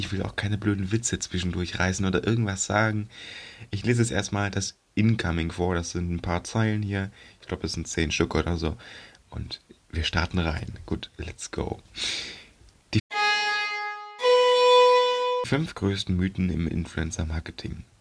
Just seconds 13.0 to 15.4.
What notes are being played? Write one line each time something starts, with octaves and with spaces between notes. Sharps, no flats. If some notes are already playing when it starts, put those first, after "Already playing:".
G#4
B4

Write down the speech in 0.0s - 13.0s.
ich will auch keine blöden Witze zwischendurch reißen oder irgendwas sagen. Ich lese jetzt erstmal das Incoming vor, das sind ein paar Zeilen hier. Ich glaube, es sind zehn Stück oder so. Und wir starten rein. Gut, let's go. Die